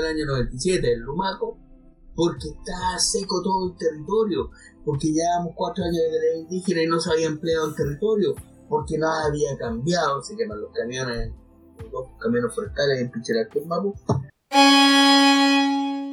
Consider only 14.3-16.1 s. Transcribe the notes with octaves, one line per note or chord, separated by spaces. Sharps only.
C#4 G#5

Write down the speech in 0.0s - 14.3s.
el año 97, el Lumaco, porque está seco todo el territorio, porque llevamos cuatro años de ley indígena y no se había empleado el territorio, porque nada había cambiado, se queman los camiones, los camiones forestales en Picheraco Mapu,